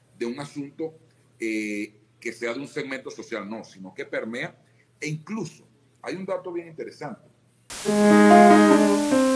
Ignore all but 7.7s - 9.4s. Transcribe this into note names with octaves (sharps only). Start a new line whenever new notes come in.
G#3
D#4
F4
D#4
D4
C4